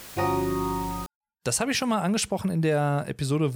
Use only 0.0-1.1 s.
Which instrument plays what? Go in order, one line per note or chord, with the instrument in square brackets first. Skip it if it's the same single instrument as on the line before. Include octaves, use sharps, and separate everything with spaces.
[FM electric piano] G1 F3 C#4 F#4 A#5 D#6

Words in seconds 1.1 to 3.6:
das habe ich schon mal angesprochen in der Episode,